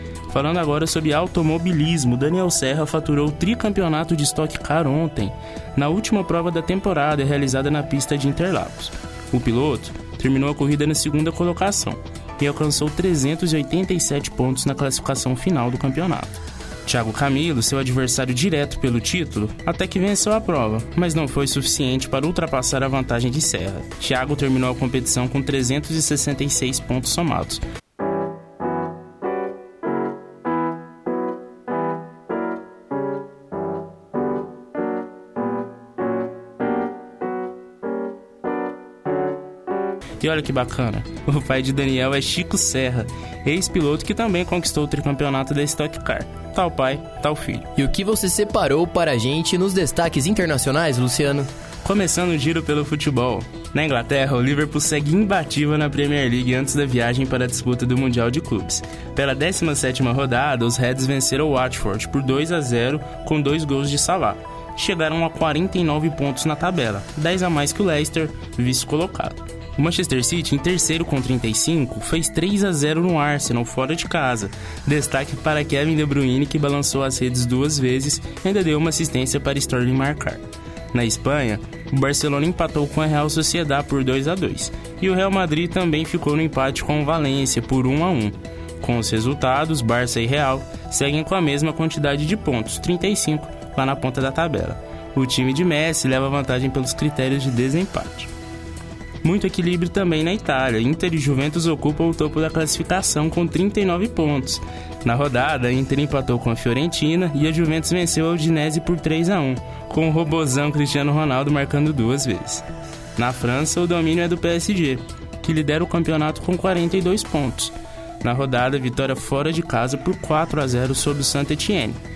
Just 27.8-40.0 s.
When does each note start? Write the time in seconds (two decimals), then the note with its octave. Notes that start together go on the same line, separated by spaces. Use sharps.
27.99 G2 E3 G3 C#4 G4
28.60 F#2 E3 B3 F#4
29.22 G3 C#4 F#4 B4 D5
29.83 C#3 F#3 A#3 E4
30.45 E3 B3 E4
31.06 F#3 B3 E4 B4
31.68 E3 G3 B3
32.29 F#3 A#3 E4 A#4 D5
32.91 C#3 G3 C#4
33.52 F#2 E3 G3
34.14 E2 D3 G3 B3 F#4
34.75 F#3 A#3 D4
35.36 A#2 G3 B3
35.98 A#2 F#3 C#4 F#4
36.60 B2 F#3 A#3 D4 G4
37.21 F#3 B3 F#4 B4
37.83 G3 A#3 C#4
38.44 F#3 B3 D4 A#4 D5
39.05 D3 F#3 C#4 F#4
39.67 G3 C#4 F#4